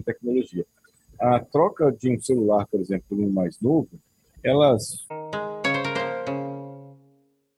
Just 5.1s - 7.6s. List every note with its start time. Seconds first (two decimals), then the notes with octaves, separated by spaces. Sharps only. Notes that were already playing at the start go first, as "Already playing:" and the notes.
Already playing: D#3
5.33 G#3
5.64 C#3 C#5
5.74 C5
5.84 A#4
5.95 F3 A#3 C5
6.27 C#3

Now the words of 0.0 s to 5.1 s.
Tecnologia. A troca de um celular, por exemplo, por um mais novo, elas